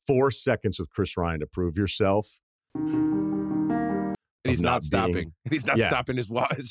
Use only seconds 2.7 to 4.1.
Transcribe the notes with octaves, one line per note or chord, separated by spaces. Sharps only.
D#3
D#3
G3
G3
D#3
A#3
G3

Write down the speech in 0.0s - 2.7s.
four seconds with Chris Ryan to prove yourself.